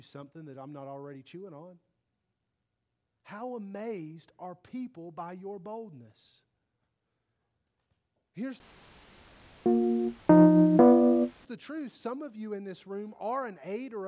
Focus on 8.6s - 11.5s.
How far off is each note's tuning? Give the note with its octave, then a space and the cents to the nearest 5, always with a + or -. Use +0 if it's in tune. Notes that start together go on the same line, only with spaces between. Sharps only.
A#3 +0 F4 +35
F3 +0 D#4 -10
B3 -10 F4 -40 D5 +0